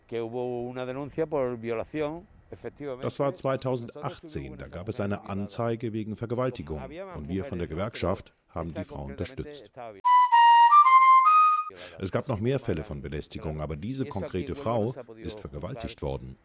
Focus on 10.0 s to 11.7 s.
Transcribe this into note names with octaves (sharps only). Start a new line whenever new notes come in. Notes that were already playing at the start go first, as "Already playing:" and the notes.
B5
A#5
D6
C6
C6
D#6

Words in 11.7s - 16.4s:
Es gab noch mehr Fälle von Belästigung, aber diese konkrete Frau ist vergewaltigt worden